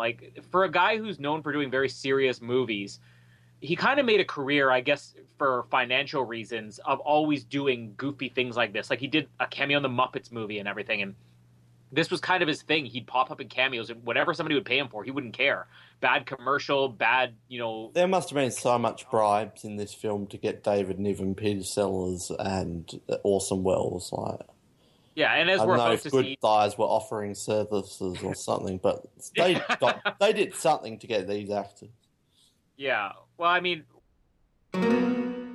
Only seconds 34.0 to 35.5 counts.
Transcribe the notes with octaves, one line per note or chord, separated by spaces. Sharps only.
F#3
A#3
B3